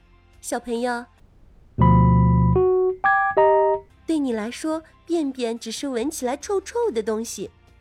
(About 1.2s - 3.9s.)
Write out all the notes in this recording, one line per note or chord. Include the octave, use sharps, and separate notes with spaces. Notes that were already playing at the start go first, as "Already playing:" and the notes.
D2 B2 F3 B5
F#4
G5 D6 G#6
G4 D#5 A#5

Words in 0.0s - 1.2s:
小朋友，